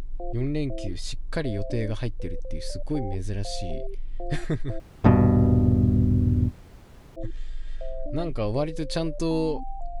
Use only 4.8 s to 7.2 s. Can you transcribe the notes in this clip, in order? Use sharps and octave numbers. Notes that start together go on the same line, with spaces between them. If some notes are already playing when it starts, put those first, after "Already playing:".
D#1 G2 B2